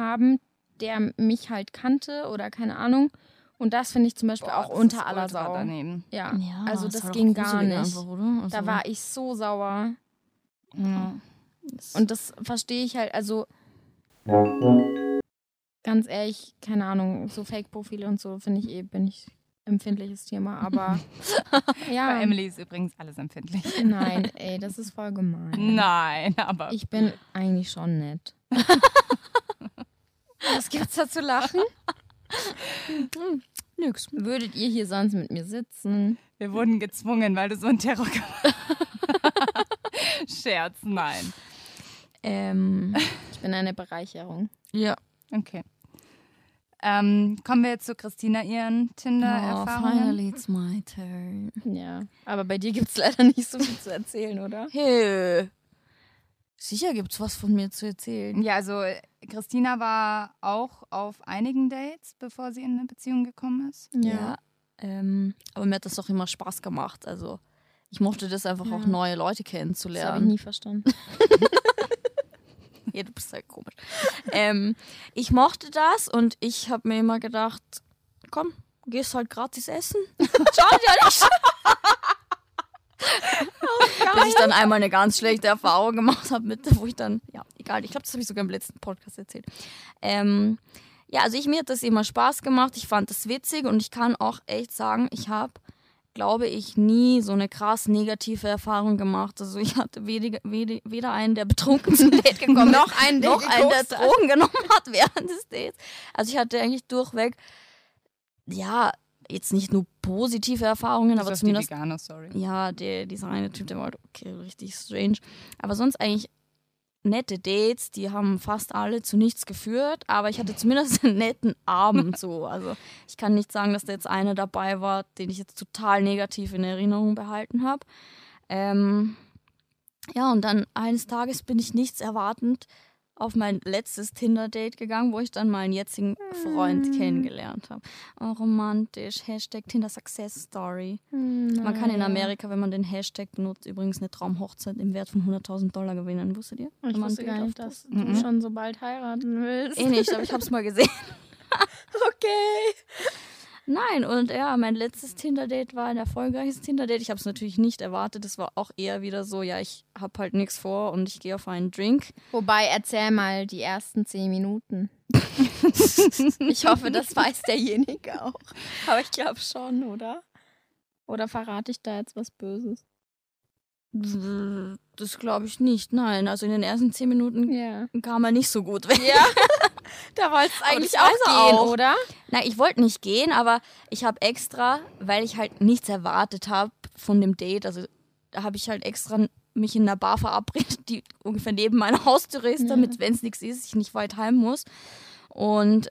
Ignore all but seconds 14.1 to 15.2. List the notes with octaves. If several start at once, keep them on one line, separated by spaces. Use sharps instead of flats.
G#2 G#4
C#4
B2 F#5
B4
G#4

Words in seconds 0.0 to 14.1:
haben, der mich halt kannte oder keine Ahnung. Und das finde ich zum Beispiel Boah, auch das unter aller Sau. daneben. Ja. Ja, also das auch ging gar nicht. Einfach, oder? Also, Da war ich so sauer. Ja. Und das verstehe ich halt, also